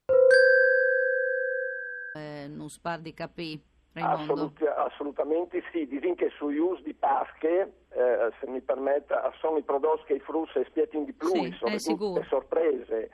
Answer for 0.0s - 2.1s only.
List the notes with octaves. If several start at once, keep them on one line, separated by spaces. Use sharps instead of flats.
B4 C5
G6 G#6